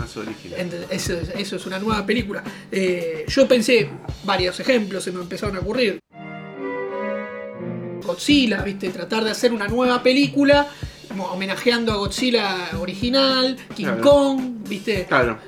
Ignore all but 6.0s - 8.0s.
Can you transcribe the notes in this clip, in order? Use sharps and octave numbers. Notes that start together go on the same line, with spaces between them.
D#3 G3 F5
C#4 G4 B4
G#3 B4 C#5 D#5
B2 F3 A3 A#3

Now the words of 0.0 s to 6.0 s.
A su original. Eso, es- eso es una nueva película. Eh, yo pensé varios ejemplos, se me empezaron a ocurrir.